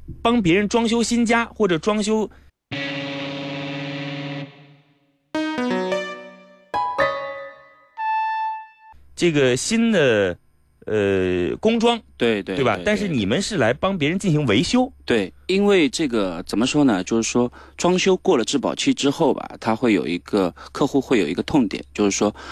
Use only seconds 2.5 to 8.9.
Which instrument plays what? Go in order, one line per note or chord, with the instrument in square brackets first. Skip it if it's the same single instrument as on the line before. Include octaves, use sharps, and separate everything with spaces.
[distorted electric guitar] D3 C#4
[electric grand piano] D#4
B3
F#3
D5
[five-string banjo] G#5 [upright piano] B5
[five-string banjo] C#5 D#5 [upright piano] D#6 A6 B6
[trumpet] A5